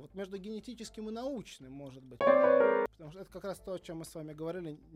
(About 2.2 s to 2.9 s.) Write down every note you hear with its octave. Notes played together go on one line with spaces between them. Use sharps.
C#5
C4 C5 D5
B4 C#5
G#3 A#4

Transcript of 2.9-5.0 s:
Потому что это как раз то, о чем мы с вами говорили